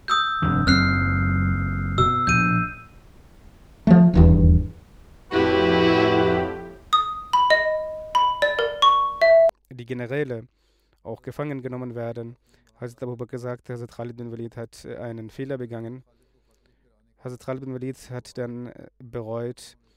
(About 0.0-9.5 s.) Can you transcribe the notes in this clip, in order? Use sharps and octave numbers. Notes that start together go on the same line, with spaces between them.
D#6 E6 G6
F1 G2 D3
F#1 F#2 C4 F6 F#6 C7
B2 E6
A#1 G6 D#7
F3 A3
D#1 E2 G2
F2 A2 E4 F#4 G4 B4
D#6
B5
D#5
B5
D5
A#4
C#6
E5